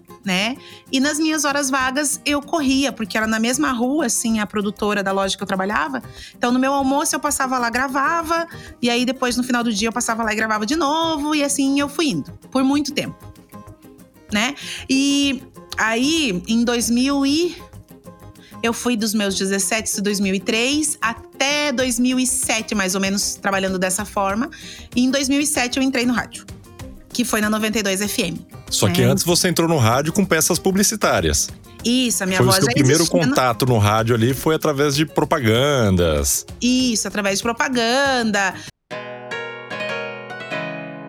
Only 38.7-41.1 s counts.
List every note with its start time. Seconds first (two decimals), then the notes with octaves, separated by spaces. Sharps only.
38.91 B2 G#3
39.31 A#4 C#5
39.70 B2 G#3 C#5
39.80 D#5
39.89 A#4 C#5
40.30 F#5
40.40 E5
40.51 C#3 E3 G#3 B4 D#5